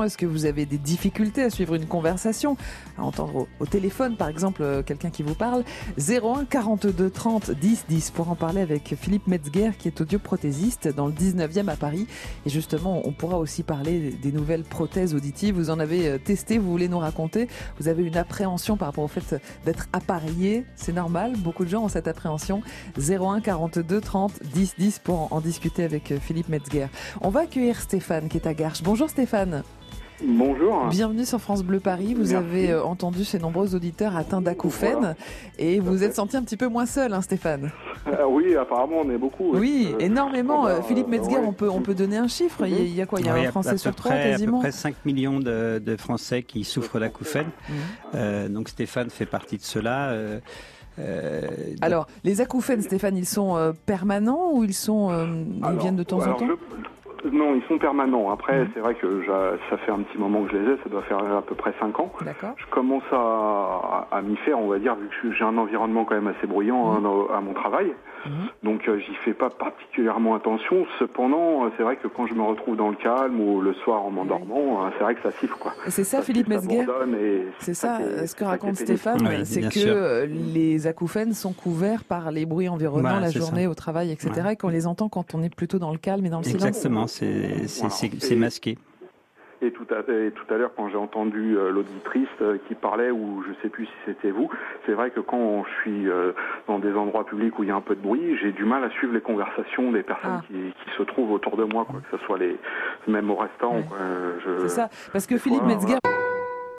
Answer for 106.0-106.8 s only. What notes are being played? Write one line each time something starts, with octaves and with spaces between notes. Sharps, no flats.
B4